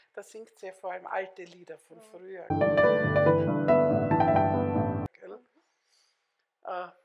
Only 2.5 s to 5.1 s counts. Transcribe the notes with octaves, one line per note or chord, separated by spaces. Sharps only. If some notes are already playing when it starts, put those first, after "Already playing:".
Already playing: G1 G2 E3 A3 G5
G2 D5
D5
A3 B4
G1
D5
E3 B4
G2
B3 E5
A1
E3 A5
G5
E5
G2 G5
B3
A1